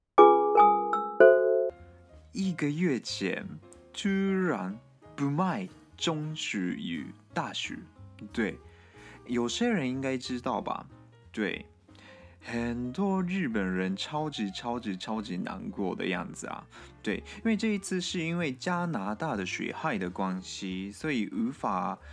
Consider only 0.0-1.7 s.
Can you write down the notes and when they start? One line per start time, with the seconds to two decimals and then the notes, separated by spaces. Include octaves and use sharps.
0.18 C#4 F4 G#4 B4 G#5 D6
0.55 A#4 G#5 D#6
0.93 E6
1.20 F#4 A4 C5 E5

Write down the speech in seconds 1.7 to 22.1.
一个月前突然不卖中薯与大薯。对，有些人应该知道吧？对，很多日本人超级超级超级难过的样子啊。对，因为这一次是因为加拿大的水害的关系，所以无法